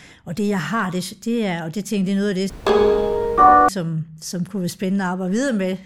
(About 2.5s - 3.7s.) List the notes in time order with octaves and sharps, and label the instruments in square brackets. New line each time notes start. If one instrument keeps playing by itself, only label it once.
[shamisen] G#3 C#4 G#4 [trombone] A#4
[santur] B3 D4 F#4 [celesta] D6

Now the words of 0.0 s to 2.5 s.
og det jeg har, det, det er, og det tænker det er noget af det,